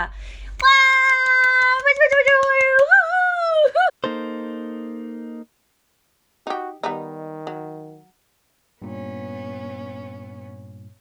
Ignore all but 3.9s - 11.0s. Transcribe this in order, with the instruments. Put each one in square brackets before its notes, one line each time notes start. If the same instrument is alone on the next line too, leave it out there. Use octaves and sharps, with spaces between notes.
[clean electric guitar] A#3 D#4 A4 C5
[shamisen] D#4 G4 [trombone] F#4
[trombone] D#3 [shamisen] G3 B3 D#4
[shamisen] F#3
[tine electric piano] G2 A#2 [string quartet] B3 C#4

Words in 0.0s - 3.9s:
わーパチパチパチパチ